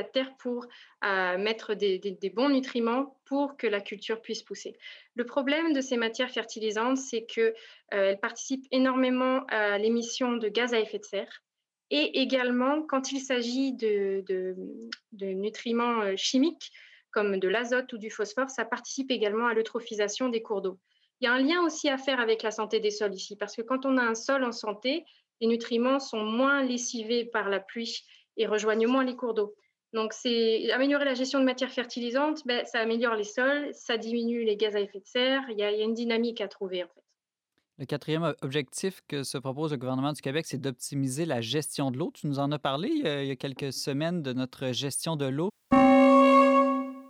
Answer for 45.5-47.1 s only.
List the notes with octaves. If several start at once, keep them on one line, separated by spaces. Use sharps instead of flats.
C4 C#5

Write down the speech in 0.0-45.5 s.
terre pour euh, mettre des, bons nutriments pour que la culture puisse pousser. Le problème de ces matières fertilisantes, c'est qu'elles participent énormément à l'émission de gaz à effet de serre. Et également, quand il s'agit de nutriments chimiques, comme de l'azote ou du phosphore, ça participe également à l'eutrophisation des cours d'eau. Il y a un lien aussi à faire avec la santé des sols ici, parce que quand on a un sol en santé, les nutriments sont moins lessivés par la pluie et rejoignent moins les cours d'eau. Donc, c'est améliorer la gestion de matières fertilisantes, ben, ça améliore les sols, ça diminue les gaz à effet de serre. Il y a, il y a une dynamique à trouver en fait. Le quatrième objectif que se propose le gouvernement du Québec, c'est d'optimiser la gestion de l'eau. Tu nous en as parlé il y a quelques semaines de notre gestion de l'eau.